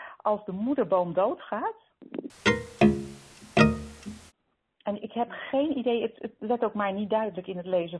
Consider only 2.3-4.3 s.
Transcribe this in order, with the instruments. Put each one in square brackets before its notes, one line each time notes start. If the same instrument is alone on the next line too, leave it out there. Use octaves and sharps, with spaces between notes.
[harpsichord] A#4 B4 C6
C#2
D2 A#4 D#5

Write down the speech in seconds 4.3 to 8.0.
en ik heb geen idee, het, het werd ook maar niet duidelijk in het lezen